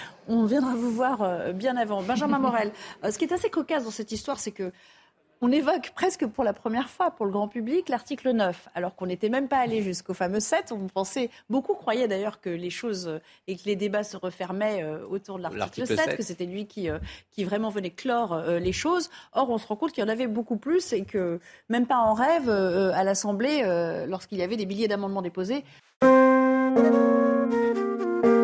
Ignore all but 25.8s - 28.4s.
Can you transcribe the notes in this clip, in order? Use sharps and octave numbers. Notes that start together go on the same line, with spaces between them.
C4 C5
A#3 C#5
D#5
C#5
A#4
G4
G4
F4
A#3 G4